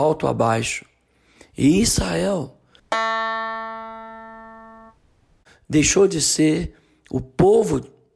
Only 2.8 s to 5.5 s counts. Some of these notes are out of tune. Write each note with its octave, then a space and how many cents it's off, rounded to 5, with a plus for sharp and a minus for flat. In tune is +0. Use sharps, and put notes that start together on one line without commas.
A3 +30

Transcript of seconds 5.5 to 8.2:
deixou de ser o povo